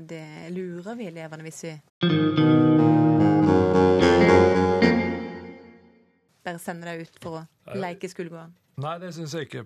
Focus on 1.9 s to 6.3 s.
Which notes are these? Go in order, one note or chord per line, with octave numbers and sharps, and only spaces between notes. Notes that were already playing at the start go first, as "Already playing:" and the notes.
F3
G#2 D#3
B2 D#3
A#2
G#2
G#2
F#2
F#2
F2 F3
G#3
F#2
F#2
F2 A#3